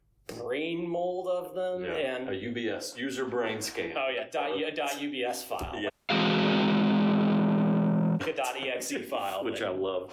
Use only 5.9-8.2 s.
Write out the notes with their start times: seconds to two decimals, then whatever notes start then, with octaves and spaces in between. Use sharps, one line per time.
6.10 E3 G#3 C4 F#4 G#4 F5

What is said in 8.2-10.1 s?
like a dot exe file, which I love.